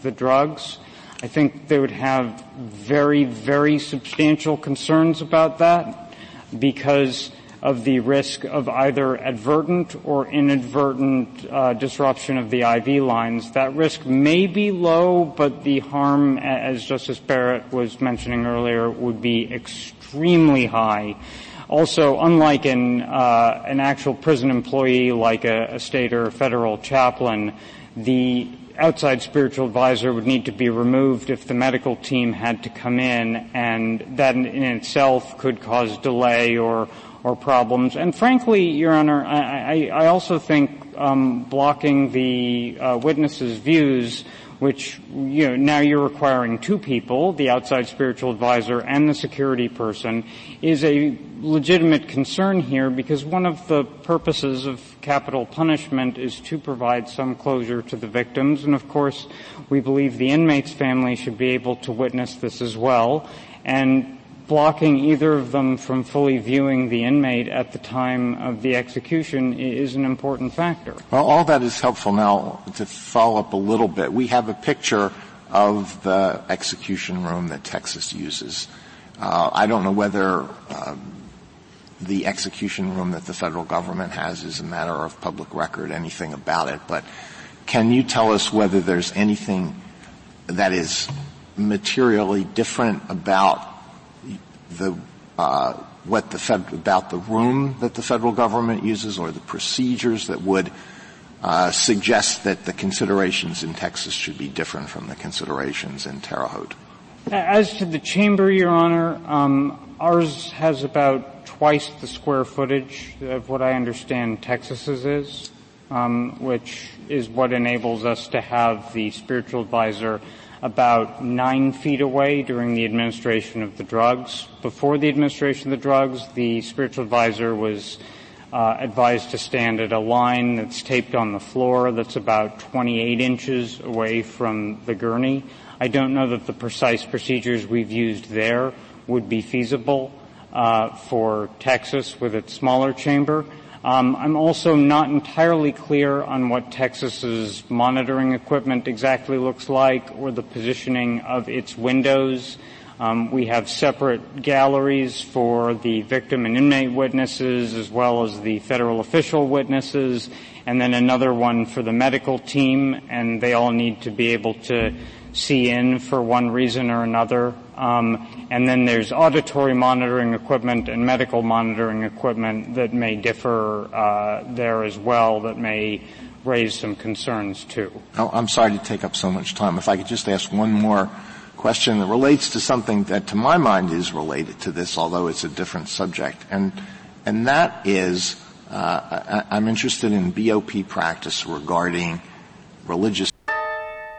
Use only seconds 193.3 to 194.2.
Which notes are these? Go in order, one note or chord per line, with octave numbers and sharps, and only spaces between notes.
A4 D#5 A5